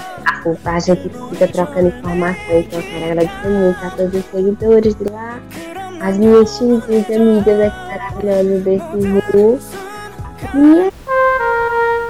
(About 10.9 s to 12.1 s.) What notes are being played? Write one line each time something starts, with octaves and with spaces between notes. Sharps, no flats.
C5
A#4
A#4